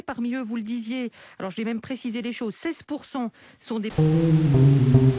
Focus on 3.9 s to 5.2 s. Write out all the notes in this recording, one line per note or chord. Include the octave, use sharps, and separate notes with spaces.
D#3
E3
D#3
C#3
C3
C#3
B2
C3